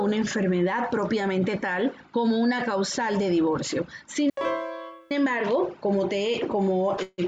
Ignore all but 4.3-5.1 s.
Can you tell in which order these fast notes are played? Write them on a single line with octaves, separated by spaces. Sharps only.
C#5 E4 C5